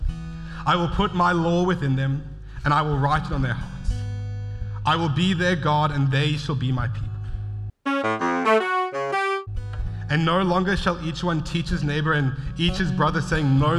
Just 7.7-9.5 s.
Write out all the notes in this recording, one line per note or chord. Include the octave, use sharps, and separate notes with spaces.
C#4
A2
F2
A3
F#4
C#3
G4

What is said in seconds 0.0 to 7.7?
I will put my law within them, and I will write it on their hearts. I will be their God, and they shall be my people.